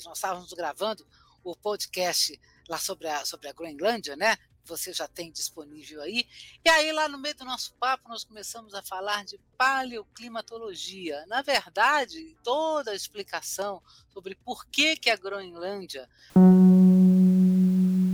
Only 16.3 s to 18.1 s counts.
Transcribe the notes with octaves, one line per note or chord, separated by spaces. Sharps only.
F#3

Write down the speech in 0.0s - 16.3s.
Nós estávamos gravando o podcast lá sobre a, sobre a Groenlândia, né? Você já tem disponível aí. E aí, lá no meio do nosso papo, nós começamos a falar de paleoclimatologia. Na verdade, toda a explicação sobre por que, que a Groenlândia